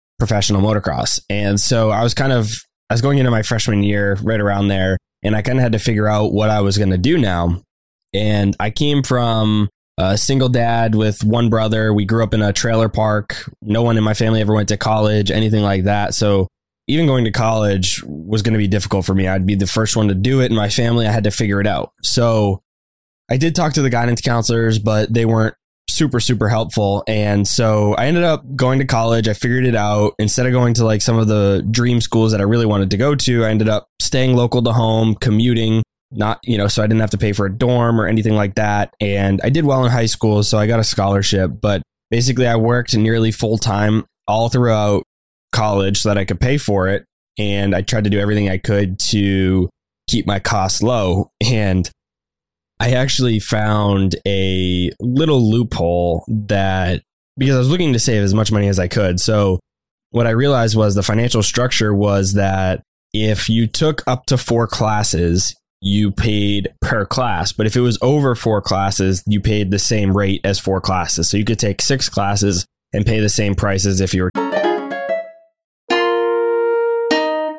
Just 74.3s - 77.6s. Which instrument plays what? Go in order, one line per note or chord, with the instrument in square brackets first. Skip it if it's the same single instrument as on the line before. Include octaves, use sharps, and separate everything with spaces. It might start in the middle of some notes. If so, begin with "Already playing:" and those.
[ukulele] C#4 A4 A#5
D5 D#5 G5
D#4 F4 G#4 B5
C#4
C#5 F5
E5
[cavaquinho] F4 C6 [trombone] A#4
[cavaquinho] D#4